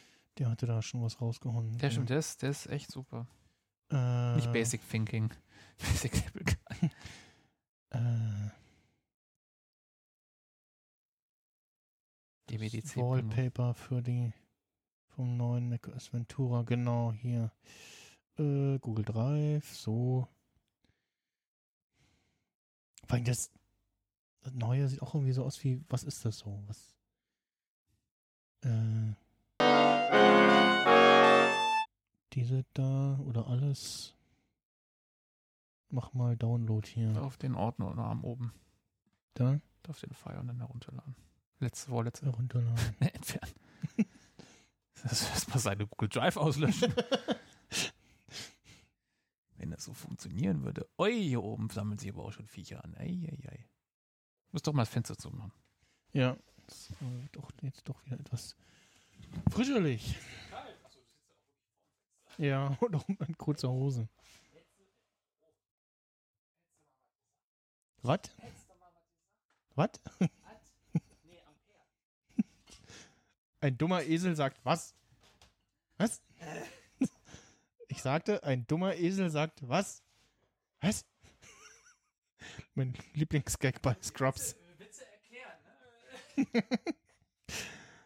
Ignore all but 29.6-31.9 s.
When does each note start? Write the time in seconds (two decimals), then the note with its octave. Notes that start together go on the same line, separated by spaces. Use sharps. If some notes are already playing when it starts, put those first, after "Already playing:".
Already playing: D3 G3 B3 D#4
29.72 F5
30.09 C#3 F3 G#3 C4 F#5
30.46 F#5
30.83 C#3 F#3 A#3 D#4 G#5
31.20 A5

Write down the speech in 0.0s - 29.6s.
Der hatte da schon was rausgehauen. Der stimmt, der ist, der ist echt super. Äh, Nicht Basic Thinking. Basic Apple Guy. Äh, DWDC. Wallpaper für die vom neuen macOS Ventura, genau hier. Äh, Google Drive, so. Weil das, das neue sieht auch irgendwie so aus wie, was ist das so? Was? Äh,